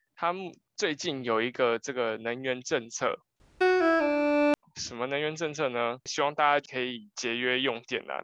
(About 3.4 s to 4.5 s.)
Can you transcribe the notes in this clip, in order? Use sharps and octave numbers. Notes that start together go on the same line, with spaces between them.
F#4
E4
D4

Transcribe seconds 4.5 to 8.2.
什么能源政策呢？希望大家可以节约用电啊。